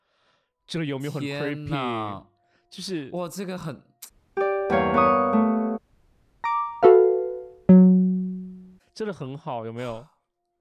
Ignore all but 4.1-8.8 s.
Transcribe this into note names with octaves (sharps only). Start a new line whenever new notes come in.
G4 D5
E2 G2 A#3 C#5 F5
B3 A#4 C#6 D#6
A3
A#5 D6
F#4 A4 B4 F5
F#3